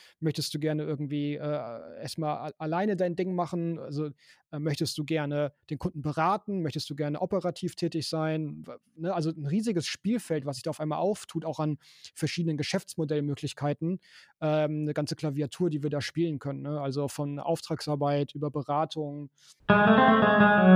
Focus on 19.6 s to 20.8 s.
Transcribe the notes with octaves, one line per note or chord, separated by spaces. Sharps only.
G#3
A3
C4
A3
G#3
G#3
F#3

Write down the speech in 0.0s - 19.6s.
Möchtest du gerne irgendwie äh, erstmal alleine dein Ding machen? Also äh, möchtest du gerne den Kunden beraten? Möchtest du gerne operativ tätig sein? Ne? Also ein riesiges Spielfeld, was sich da auf einmal auftut, auch an verschiedenen Geschäftsmodellmöglichkeiten. Ähm, eine ganze Klaviatur, die wir da spielen können. Ne? Also von Auftragsarbeit über Beratung